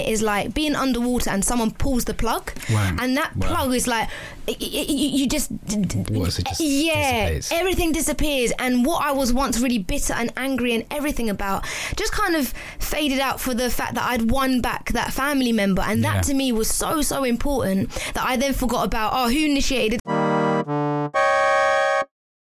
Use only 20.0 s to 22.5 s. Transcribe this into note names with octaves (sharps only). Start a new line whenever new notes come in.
D#3 G3 A#3 B5
D3
C#5 D#5 G5 C#6